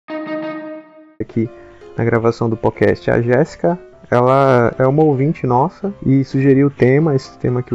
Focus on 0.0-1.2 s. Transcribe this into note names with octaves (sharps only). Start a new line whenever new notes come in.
D#4
D#4
D#4